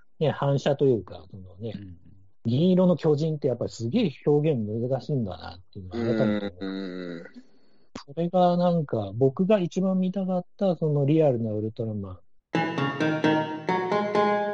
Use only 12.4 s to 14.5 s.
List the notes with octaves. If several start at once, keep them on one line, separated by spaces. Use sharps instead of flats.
E3
C#3
D#3
D#3
F#3
G#3
G#3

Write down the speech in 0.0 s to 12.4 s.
ね、反射というか、そのね、うん、銀色の巨人ってやっぱりすげえ表現難しいんだなっていうのが改めて思それがなんか、僕が一番見たかった、そのリアルなウルトラマンっ